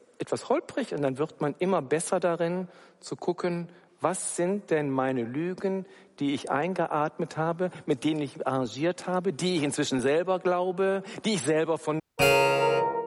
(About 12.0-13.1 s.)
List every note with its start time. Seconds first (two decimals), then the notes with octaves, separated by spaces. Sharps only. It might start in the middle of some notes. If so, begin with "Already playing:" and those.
12.19 C#2 C#3 E3 A#4 F5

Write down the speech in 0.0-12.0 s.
etwas holprig und dann wird man immer besser darin zu gucken, was sind denn meine Lügen, die ich eingeatmet habe, mit denen ich arrangiert habe, die ich inzwischen selber glaube, die ich selber von